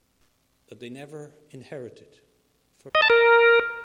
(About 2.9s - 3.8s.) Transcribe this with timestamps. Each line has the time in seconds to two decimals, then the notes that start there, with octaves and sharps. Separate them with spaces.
2.95 D#5
3.02 A5
3.10 A#4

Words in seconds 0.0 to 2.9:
that they never inherited for